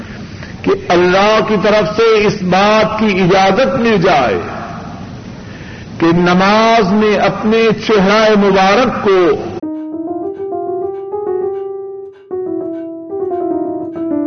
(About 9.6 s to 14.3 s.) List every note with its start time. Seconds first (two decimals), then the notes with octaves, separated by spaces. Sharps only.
9.62 D#4
9.92 E4
10.07 F4
10.22 G4
10.37 G4
10.52 F4
10.67 F#4
10.81 G4
11.12 G#4
11.27 F#4
11.41 G4
12.31 F#4
12.46 E4
12.61 E4
13.10 G4
13.20 F#4
13.30 F4
13.40 E4
13.50 D#4
13.65 D#4
13.80 E4
13.96 E4
14.11 D4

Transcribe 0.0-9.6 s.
کہ اللہ کی طرف سے اس بات کی اجازت مل جائے کہ نماز میں اپنے چہرہ مبارک کو